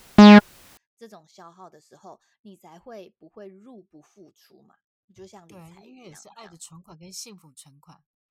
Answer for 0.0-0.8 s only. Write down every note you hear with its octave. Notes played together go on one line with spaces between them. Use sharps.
G#3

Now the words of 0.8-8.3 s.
这种消耗的时候，你才会不会入不敷出嘛？就像理财一样，对，因为也是爱的存款跟幸福存款。